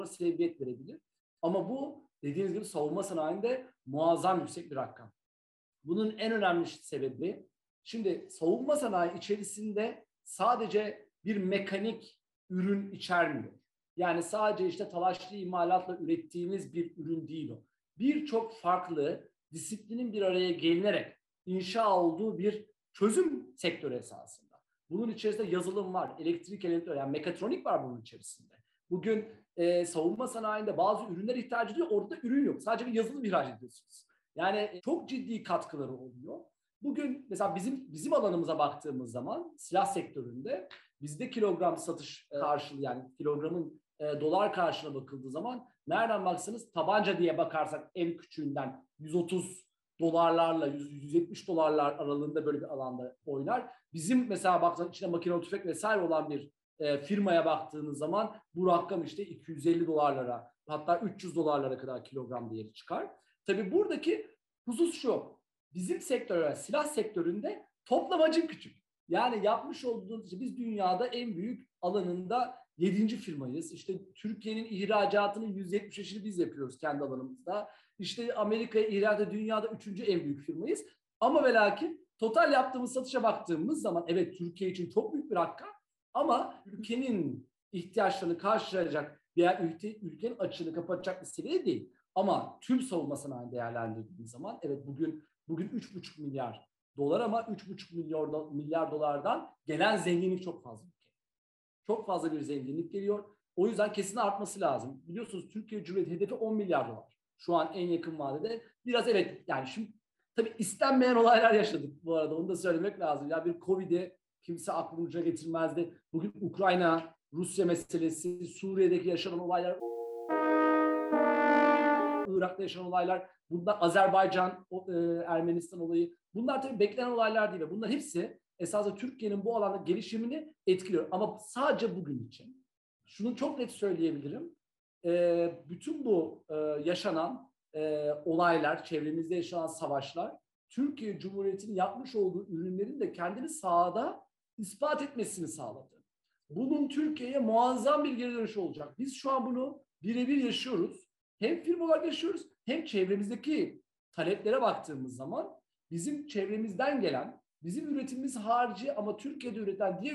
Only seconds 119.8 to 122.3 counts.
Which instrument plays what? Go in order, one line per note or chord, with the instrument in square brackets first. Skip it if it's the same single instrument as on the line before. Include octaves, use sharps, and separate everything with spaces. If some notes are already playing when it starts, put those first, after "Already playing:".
Already playing: [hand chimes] F4 A#4 F5 G#5
[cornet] D#4 [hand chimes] G#4 B4 F5
[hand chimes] B3 D#4 A#4 D#5 G#5 [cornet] D4
[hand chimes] G#4 D5 G#5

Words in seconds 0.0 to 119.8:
buna sebebiyet verebilir. Ama bu dediğiniz gibi savunma sanayinde muazzam yüksek bir rakam. Bunun en önemli sebebi şimdi savunma sanayi içerisinde sadece bir mekanik ürün içermiyor. Yani sadece işte talaşlı imalatla ürettiğimiz bir ürün değil o. Birçok farklı disiplinin bir araya gelinerek inşa olduğu bir çözüm sektörü esasında. Bunun içerisinde yazılım var, elektrik elektronik, yani mekatronik var bunun içerisinde. Bugün e, savunma sanayinde bazı ürünler ihtiyaç ediyor, orada ürün yok. Sadece bir yazılım ihraç ediyorsunuz. Yani çok ciddi katkıları oluyor. Bugün mesela bizim bizim alanımıza baktığımız zaman silah sektöründe bizde kilogram satış karşılığı yani kilogramın e, dolar karşılığına bakıldığı zaman nereden baksanız tabanca diye bakarsak en küçüğünden 130 dolarlarla 170 dolarlar aralığında böyle bir alanda oynar. Bizim mesela baktığınız içinde makinalı tüfek vesaire olan bir e, firmaya baktığınız zaman bu rakam işte 250 dolarlara hatta 300 dolarlara kadar kilogram değeri çıkar. Tabii buradaki husus şu. Bizim sektör, silah sektöründe toplamacın küçük. Yani yapmış olduğumuz biz dünyada en büyük alanında yedinci firmayız. İşte Türkiye'nin ihracatının 175'ini biz yapıyoruz kendi alanımızda. İşte Amerika'ya ihracat dünyada üçüncü en büyük firmayız. Ama ve lakin total yaptığımız satışa baktığımız zaman evet Türkiye için çok büyük bir rakam ama ülkenin ihtiyaçlarını karşılayacak veya ülke, ülkenin açığını kapatacak bir seviye değil. Ama tüm savunma sanayi değerlendirdiğimiz zaman evet bugün bugün 3,5 milyar dolar ama 3,5 milyar, milyar dolardan gelen zenginlik çok fazla. Çok fazla bir zenginlik geliyor. O yüzden kesin artması lazım. Biliyorsunuz Türkiye Cumhuriyeti hedefi 10 milyar dolar. Şu an en yakın vadede. Biraz evet yani şimdi tabii istenmeyen olaylar yaşadık bu arada. Onu da söylemek lazım. Ya bir Covid'i kimse aklınca getirmezdi. Bugün Ukrayna, Rusya meselesi, Suriye'deki yaşanan olaylar,